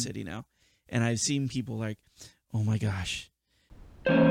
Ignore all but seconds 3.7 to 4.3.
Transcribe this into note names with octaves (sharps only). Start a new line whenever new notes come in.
E3 A#3 C#4 C5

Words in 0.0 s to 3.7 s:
City now, and I've seen people like, oh my gosh,